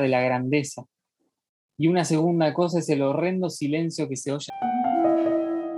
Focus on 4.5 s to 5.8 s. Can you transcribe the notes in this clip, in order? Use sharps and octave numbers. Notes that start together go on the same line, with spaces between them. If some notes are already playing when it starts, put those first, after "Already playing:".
Already playing: G5
A#3 F#5
B3
C4 F5
E4
D#5
D#5